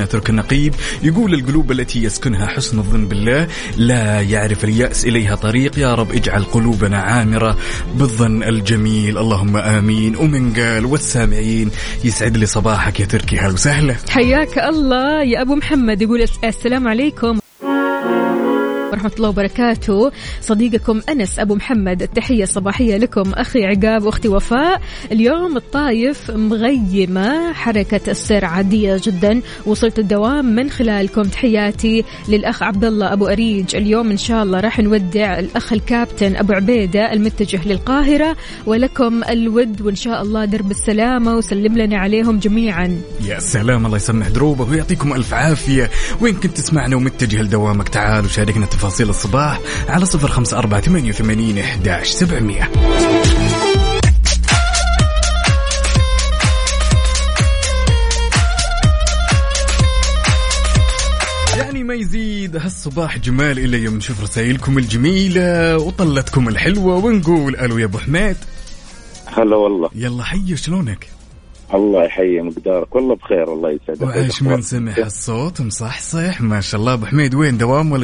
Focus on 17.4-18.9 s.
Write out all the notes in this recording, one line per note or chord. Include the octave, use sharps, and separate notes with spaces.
C#4 F#4 A#4
F3 A#3 C#4 F#4 A#4
C#4 G#4 B4